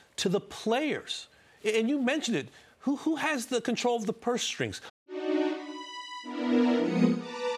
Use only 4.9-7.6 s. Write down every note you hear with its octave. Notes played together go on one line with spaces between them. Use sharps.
D4 D#4 F#4
B5
B3 D4 E4 A#4
F3 G#3 A#3 B3 D#6 C#7
B4 A5 A#5 D6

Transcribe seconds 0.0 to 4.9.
to the players? And you mentioned it. Who, who has the control of the purse strings?